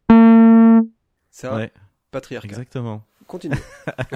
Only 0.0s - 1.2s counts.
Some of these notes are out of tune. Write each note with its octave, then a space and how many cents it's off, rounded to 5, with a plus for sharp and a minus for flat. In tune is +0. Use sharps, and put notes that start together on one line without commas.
A#3 -45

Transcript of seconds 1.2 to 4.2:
C'est un Ouais, patriarcat. exactement. Continue.